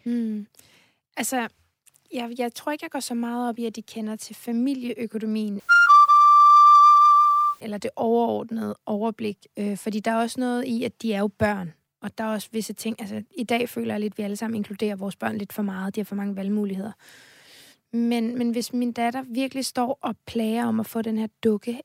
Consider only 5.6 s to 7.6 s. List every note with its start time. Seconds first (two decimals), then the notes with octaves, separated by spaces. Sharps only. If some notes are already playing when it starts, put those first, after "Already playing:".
5.69 F6
5.88 D6
6.08 D6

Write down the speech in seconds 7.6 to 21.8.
eller det overordnede overblik, øh, fordi der er også noget i, at de er jo børn, og der er også visse ting, altså i dag føler jeg lidt, at vi alle sammen inkluderer vores børn lidt for meget, de har for mange valgmuligheder. Men, men hvis min datter virkelig står og plager om at få den her dukke,